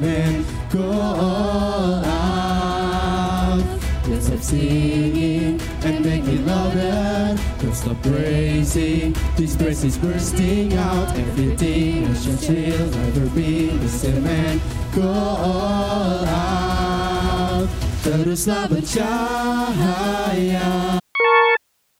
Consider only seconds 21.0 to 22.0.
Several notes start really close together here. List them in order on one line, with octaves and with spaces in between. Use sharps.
C#6 A#4 A5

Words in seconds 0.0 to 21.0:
And go all out. Don't stop singing and make it louder. Don't stop praising. This praise is bursting out. Everything nations will never be the same. And go all out. Teruslah bercahaya.